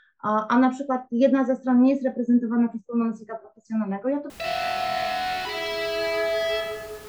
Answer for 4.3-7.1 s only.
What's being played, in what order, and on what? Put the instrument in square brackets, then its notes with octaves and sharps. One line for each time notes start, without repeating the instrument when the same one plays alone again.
[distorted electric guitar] F#4 E5 [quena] F5
[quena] G#4 [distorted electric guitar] E5 B5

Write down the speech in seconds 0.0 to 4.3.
a, a na przykład jedna ze stron nie jest reprezentowana przez pełnomocnika profesjonalnego, ja to